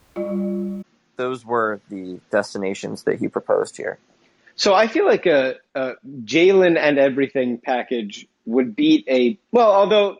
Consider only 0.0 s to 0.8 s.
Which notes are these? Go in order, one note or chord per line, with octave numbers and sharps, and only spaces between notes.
G3 F4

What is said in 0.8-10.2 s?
those were the destinations that he proposed here. So I feel like a, a Jaylen and everything package would beat a well, although